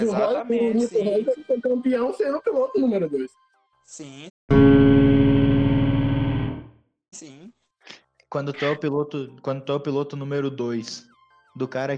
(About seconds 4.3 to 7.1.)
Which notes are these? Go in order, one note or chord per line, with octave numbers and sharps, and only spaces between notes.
D#1 G#2 C#3 A3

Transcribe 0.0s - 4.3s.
O. Rosberg foi campeão sendo o piloto número 2. Sim,